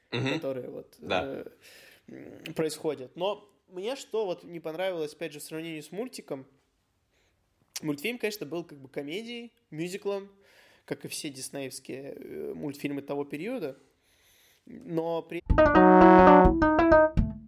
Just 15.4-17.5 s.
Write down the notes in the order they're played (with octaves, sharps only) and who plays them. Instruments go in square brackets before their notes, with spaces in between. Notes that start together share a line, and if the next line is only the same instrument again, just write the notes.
[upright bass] D4
D#4
D4
[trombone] F#3 [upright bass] D#4
[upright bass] E4
C#4
D4
E4
D#4
E4
D#4
A3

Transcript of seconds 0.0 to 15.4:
угу. которые вот да. э, происходят. Но мне что вот не понравилось, опять же, в сравнении с мультиком– Мультфильм, конечно, был как бы комедией, мюзиклом, как и все диснеевские э, мультфильмы того периода. Но при